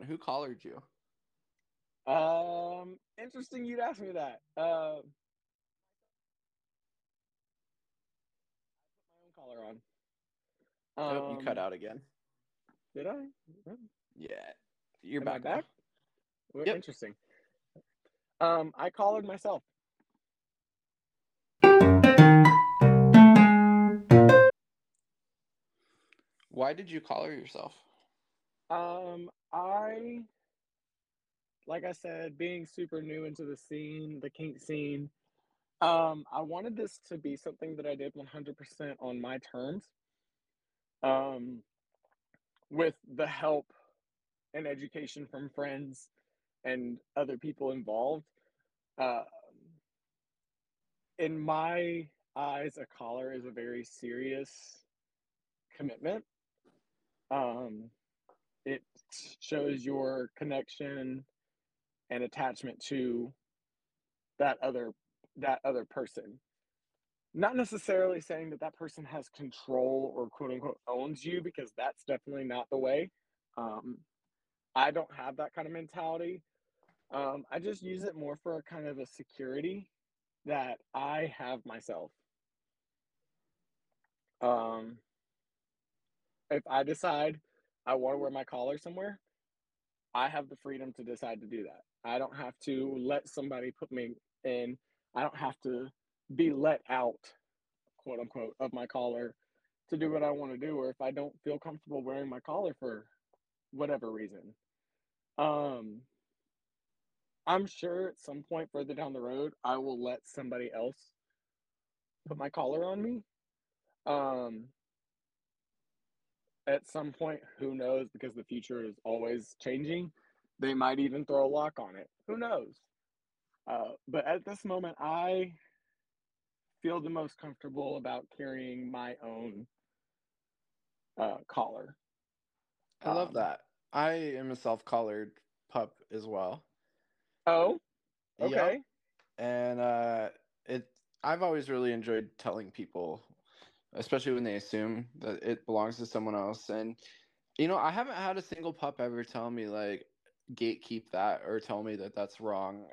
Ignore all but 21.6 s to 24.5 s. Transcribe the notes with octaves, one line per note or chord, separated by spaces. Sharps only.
G4
F#2
C4
D#3
B5
C2
A3
G#3
A#2
C5